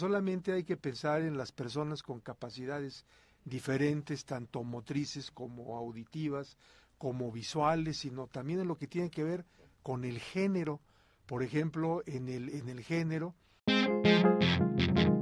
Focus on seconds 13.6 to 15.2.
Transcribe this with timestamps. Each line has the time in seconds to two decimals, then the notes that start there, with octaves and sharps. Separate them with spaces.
13.68 G#3 C4
13.86 F4 G#4 C5
14.05 F3 G#3
14.24 F4 G#4 C5
14.41 F2 C3
14.59 D#3 G#3 F4
14.78 F2 C3
14.96 F2 D#3 G#3 F4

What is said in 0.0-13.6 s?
solamente hay que pensar en las personas con capacidades diferentes, tanto motrices como auditivas, como visuales, sino también en lo que tiene que ver con el género. Por ejemplo, en el, en el género,